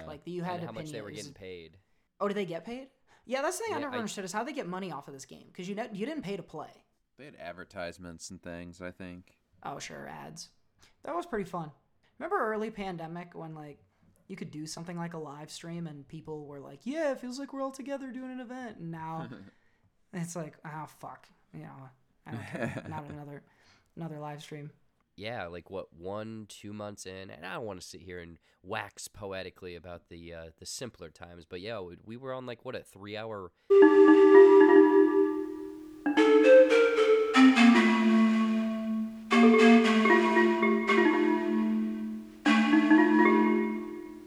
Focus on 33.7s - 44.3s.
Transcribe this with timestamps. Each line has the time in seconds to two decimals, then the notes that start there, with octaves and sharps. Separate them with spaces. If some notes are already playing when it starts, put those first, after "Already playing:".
Already playing: G4
33.82 D#4
34.08 D#4
34.34 F4
34.60 D#4
34.69 F4
34.76 D#4
36.06 D4
36.17 D#4 A4
36.44 C5
36.69 A#4
36.96 A4
37.35 C4
37.56 A#3
37.75 A3 F4
39.31 A#3 G4
39.43 A4
39.54 A#3 G4
39.84 A3
40.05 G4
40.10 F4
40.36 F4
40.63 G4
40.88 A3 G4
40.97 F4
41.05 D#4
41.13 F4
42.46 A3 D4
42.73 D#4
42.91 D#4
42.98 F4
43.19 F4
43.25 G4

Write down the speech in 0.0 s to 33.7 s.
like. Like you had And how opinions. much they were getting paid. Oh, did they get paid? Yeah, that's the thing I never I- understood is how they get money off of this game because you ne- you didn't pay to play. They had advertisements and things. I think. Oh, sure, ads. That was pretty fun. Remember early pandemic when like you could do something like a live stream and people were like, "Yeah, it feels like we're all together doing an event." And now it's like, "Oh fuck," you know, I don't care. Not another another live stream. Yeah, like what one, two months in, and I don't want to sit here and wax poetically about the uh, the simpler times, but yeah, we, we were on like what a three hour